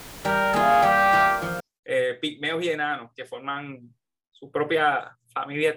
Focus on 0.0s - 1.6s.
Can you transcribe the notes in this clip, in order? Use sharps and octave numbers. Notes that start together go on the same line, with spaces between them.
G3 A#4
A#3 F4 G#4
G3 G4
A#3 F4
F3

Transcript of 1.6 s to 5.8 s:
eh, pigmeos y enanos que forman su propia familia